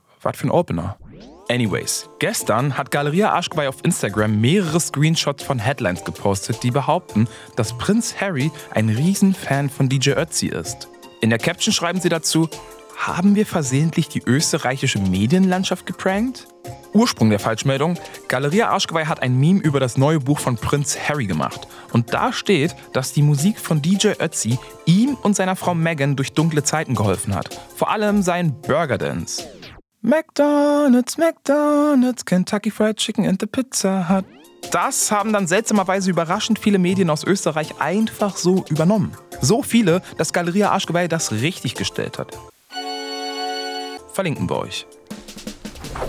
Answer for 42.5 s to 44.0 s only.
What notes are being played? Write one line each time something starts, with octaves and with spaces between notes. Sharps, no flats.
C#4 F#4 A4 F#5 F#6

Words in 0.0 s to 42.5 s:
was für ein Opener. Anyways, gestern hat Galeria Arschgeweih auf Instagram mehrere Screenshots von Headlines gepostet, die behaupten, dass Prinz Harry ein Riesenfan von DJ Ötzi ist. In der Caption schreiben sie dazu, haben wir versehentlich die österreichische Medienlandschaft geprankt? Ursprung der Falschmeldung, Galeria Arschgeweih hat ein Meme über das neue Buch von Prinz Harry gemacht. Und da steht, dass die Musik von DJ Ötzi ihm und seiner Frau Megan durch dunkle Zeiten geholfen hat. Vor allem sein Burger Dance. McDonald's, McDonald's, Kentucky Fried Chicken and the Pizza Hut. Das haben dann seltsamerweise überraschend viele Medien aus Österreich einfach so übernommen. So viele, dass Galeria Arschgeweih das richtig gestellt hat.